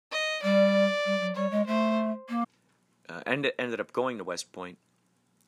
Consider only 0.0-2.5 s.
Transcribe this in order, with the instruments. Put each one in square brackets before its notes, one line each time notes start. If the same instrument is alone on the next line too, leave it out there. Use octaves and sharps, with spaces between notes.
[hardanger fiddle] D#5
[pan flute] G3 [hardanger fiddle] D5
[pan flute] G3
F#3
[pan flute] G3 [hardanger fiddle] C#5
[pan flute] G#3
[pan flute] A3 [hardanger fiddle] C5
[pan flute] A#3